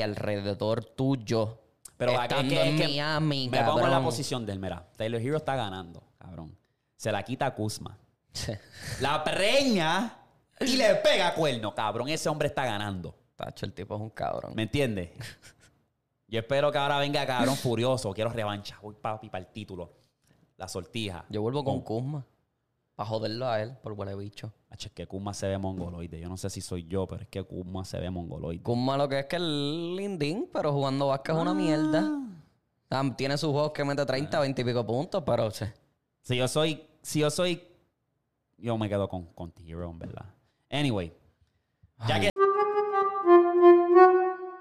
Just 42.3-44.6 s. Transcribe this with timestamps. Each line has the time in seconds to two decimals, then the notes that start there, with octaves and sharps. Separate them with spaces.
42.39 G4
42.56 G#4
42.74 G#4
42.91 G4
43.25 F4
43.60 F4
43.94 F#4